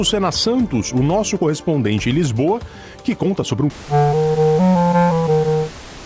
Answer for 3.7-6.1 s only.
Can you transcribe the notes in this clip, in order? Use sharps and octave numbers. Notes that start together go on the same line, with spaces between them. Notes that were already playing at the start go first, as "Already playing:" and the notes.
D3
D#3
D#3
F#3
F3
F3
E3
D#3
D#3